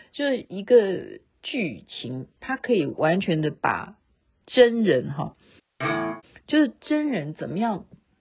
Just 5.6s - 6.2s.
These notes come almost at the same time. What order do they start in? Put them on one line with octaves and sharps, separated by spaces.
C3 A2 E2